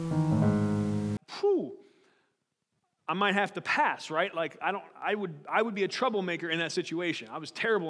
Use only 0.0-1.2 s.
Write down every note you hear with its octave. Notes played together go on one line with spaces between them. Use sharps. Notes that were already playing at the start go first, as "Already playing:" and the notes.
Already playing: E3
D#3
A2
G#2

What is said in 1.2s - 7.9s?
whew, I might have to pass, right? Like I don't I would I would be a troublemaker in that situation. I was terrible